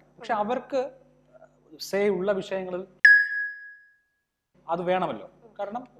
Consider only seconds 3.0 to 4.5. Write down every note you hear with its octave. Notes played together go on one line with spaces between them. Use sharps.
G#6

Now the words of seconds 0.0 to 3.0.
പക്ഷെ അവർക്ക് സേ ഉള്ള വിഷയങ്ങളിൽ